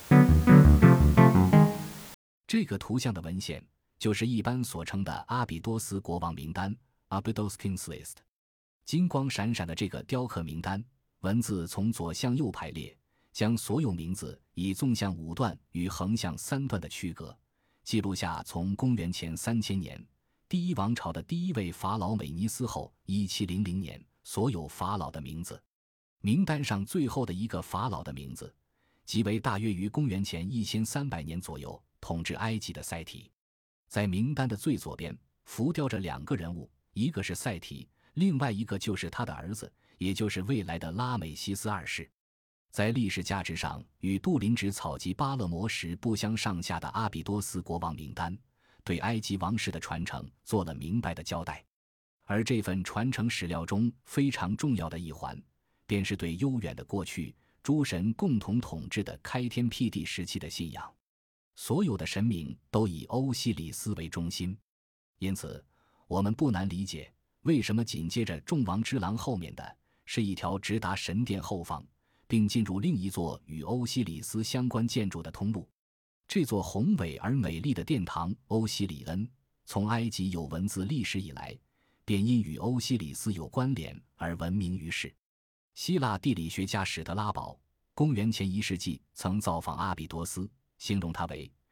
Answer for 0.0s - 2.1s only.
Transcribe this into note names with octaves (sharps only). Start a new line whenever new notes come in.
D3 F#3 B3
D#2
D3 F#3 B3
D2
C3 F3 A3
D2
C3 F3 A3
F#2
D#3 G#3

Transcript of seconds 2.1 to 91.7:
这个图像的文献就是一般所称的阿比多斯国王名单 （Abydos Kings List）。金光闪闪的这个雕刻名单，文字从左向右排列，将所有名字以纵向五段与横向三段的区隔记录下从公元前三千年。第一王朝的第一位法老美尼斯后，一七零零年，所有法老的名字，名单上最后的一个法老的名字，即为大约于公元前一千三百年左右统治埃及的赛提。在名单的最左边，浮雕着两个人物，一个是赛提，另外一个就是他的儿子，也就是未来的拉美西斯二世。在历史价值上，与杜林直草及巴勒摩什不相上下的阿比多斯国王名单。对埃及王室的传承做了明白的交代，而这份传承史料中非常重要的一环，便是对悠远的过去诸神共同统治的开天辟地时期的信仰。所有的神明都以欧西里斯为中心，因此我们不难理解为什么紧接着众王之廊后面的是一条直达神殿后方，并进入另一座与欧西里斯相关建筑的通路。这座宏伟而美丽的殿堂欧西里恩，从埃及有文字历史以来，便因与欧西里斯有关联而闻名于世。希腊地理学家史德拉堡，公元前一世纪曾造访阿比多斯，形容它为